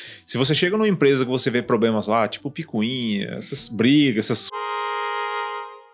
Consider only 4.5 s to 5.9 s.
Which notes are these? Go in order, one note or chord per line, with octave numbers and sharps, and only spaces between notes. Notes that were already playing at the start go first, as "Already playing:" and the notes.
G#4 A#4 C5